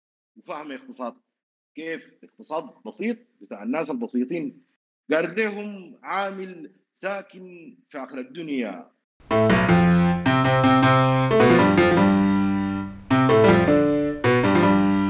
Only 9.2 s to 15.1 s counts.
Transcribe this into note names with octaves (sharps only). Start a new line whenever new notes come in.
A2 A3
B1 B2
F2 F3
C3 C4
C3 C4
C3 C4
C3 C4
A3
B2 B3
F3
G2 G3
F2 F3
F3
G2 G3
C3 C4
A2 A3
G3
F2 F3
D3 D4
B2 B3
G2 G3
F3
G2 G3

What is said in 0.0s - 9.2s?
وفاهمة اقتصاد. كيف؟ اقتصاد بسيط بتاع الناس البسيطين. قالت لهم عامل ساكن في آخر الدنيا.